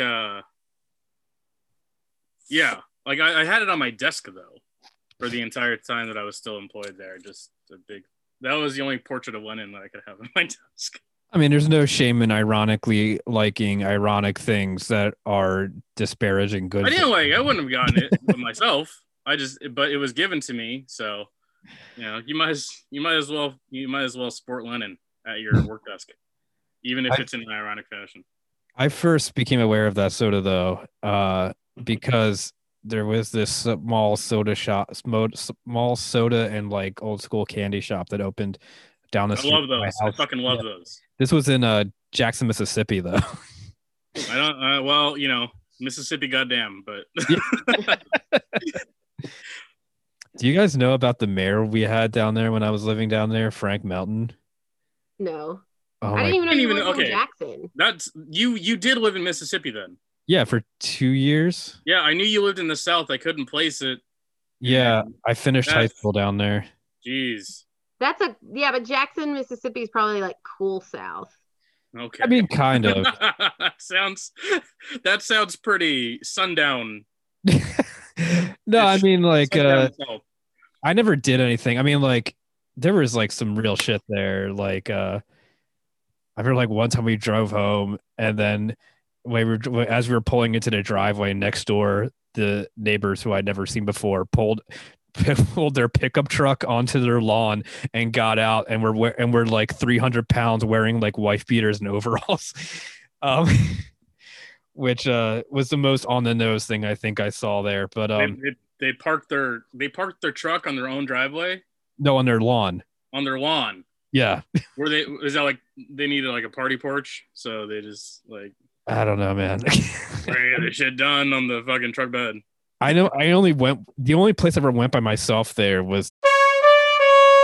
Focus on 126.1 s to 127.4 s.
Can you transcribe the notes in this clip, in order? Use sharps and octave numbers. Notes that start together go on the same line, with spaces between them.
C#5
D5
C#5